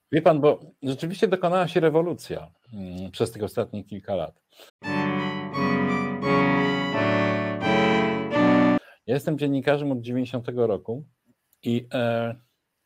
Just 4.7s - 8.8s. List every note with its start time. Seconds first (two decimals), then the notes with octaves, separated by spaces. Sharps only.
4.84 G2 D3 F#3 A5
5.18 B5
5.53 F#2 C#3 G3 B3 C#6
5.88 D6
6.22 E2 C#3 F#3 C#4 C#6
6.58 B5
6.92 A2 F#3 A3 D4
7.61 F#2 C#3 F#3 A3 E4 G5
8.31 B2 F#3 B3 D4